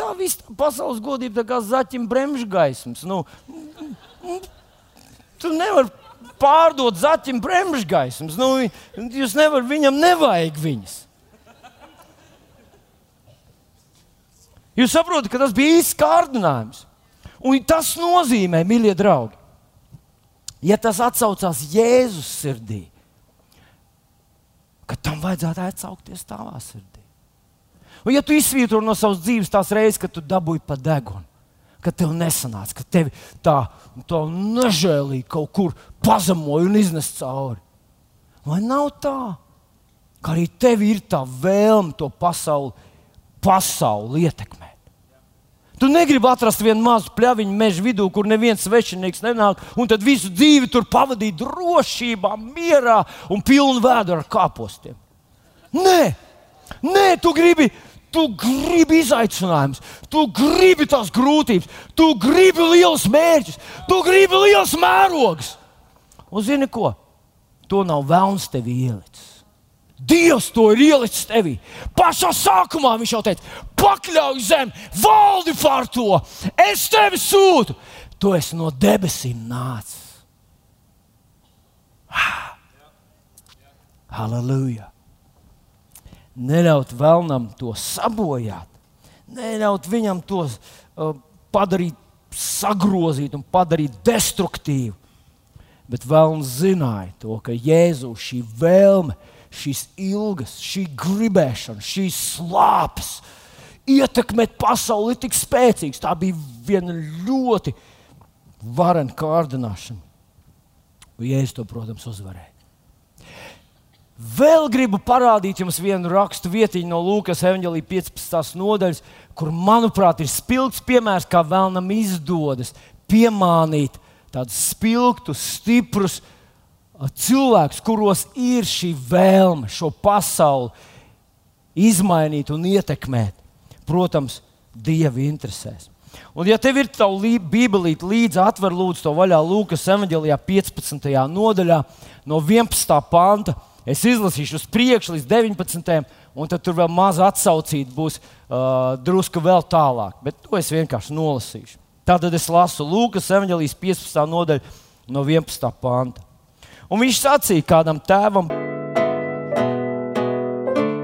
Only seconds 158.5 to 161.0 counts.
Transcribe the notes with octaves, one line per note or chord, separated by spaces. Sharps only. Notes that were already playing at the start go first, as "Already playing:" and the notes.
Already playing: D3 G#3 B3 F4 E5
D3 G#3 B3 F4 E5
D5
B2 G#3 B3 E5
B2 G#3 B3
C5
D3 A3 D4 D5